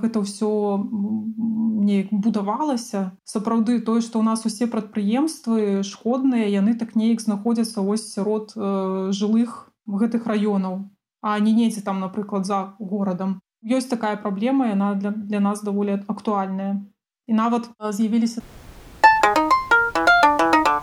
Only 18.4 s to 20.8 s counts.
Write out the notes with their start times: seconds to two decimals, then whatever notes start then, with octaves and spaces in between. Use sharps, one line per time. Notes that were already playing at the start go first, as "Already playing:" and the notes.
19.04 A5
19.23 G#3
19.36 D#4
19.51 C6
19.71 A#4
19.95 E3
20.07 F5
20.23 D4
20.39 E3
20.53 D#4
20.65 D3